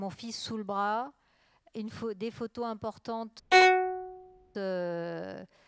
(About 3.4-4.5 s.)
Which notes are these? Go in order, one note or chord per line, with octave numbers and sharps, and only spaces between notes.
F#4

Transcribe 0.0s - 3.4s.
mon fils sous le bras, des photos importantes